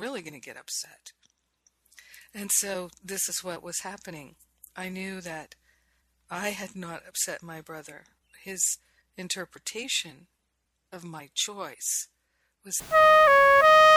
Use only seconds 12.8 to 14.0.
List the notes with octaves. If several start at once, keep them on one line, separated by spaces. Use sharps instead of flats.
D#5
C#5
D#5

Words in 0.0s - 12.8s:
really going to get upset. And so this is what was happening. I knew that I had not upset my brother. His interpretation of my choice was